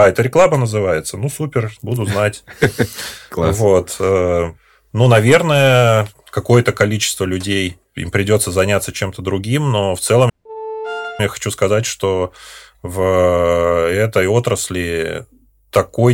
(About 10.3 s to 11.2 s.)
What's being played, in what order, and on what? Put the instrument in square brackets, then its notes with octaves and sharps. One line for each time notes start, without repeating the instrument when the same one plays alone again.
[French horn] A4
[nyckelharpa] F5